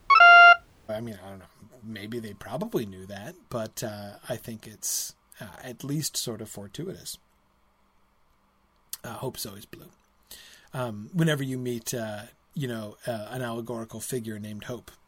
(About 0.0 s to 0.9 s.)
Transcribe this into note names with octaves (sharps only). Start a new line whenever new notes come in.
C#6
E6
F5